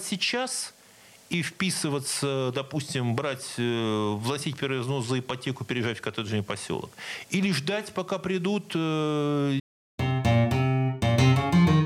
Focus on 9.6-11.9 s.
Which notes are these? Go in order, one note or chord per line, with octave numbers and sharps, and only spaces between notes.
C3
A#2
C3
A#2
C3
C#3
F3
D#3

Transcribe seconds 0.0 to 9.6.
сейчас– и вписываться, допустим, брать, э, вносить первый взнос за ипотеку, переезжать в коттеджный поселок. Или ждать, пока придут э,